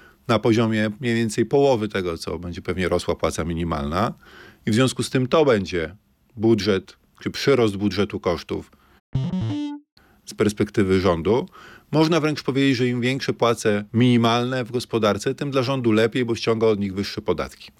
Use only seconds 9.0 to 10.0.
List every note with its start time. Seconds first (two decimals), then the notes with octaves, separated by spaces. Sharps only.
9.15 C3
9.24 F3
9.32 F#3
9.41 A2
9.50 D4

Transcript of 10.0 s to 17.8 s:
z perspektywy rządu, można wręcz powiedzieć, że im większe płace minimalne w gospodarce, tym dla rządu lepiej, bo ściąga od nich wyższe podatki.